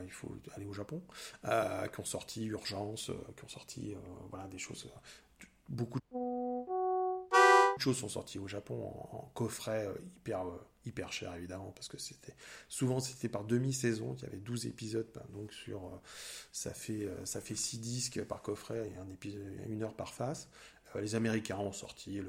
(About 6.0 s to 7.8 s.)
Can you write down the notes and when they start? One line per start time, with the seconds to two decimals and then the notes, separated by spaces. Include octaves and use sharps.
6.13 B3
6.68 F#4
7.33 F#4 G4 B4